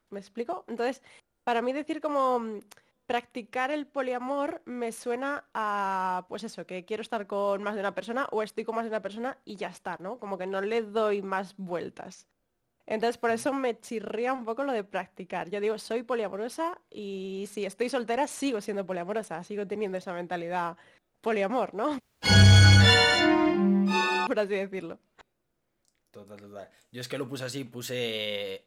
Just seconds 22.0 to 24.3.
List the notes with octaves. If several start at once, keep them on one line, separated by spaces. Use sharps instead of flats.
C2 G2 G#5 F#6 G#6 C#7
A#4 D5 F#5 B5 F6 A6
D#4 F4
G3
F#4 A5 D#6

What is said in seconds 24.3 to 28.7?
Por así decirlo. Total, total. Yo es que lo puse así, puse...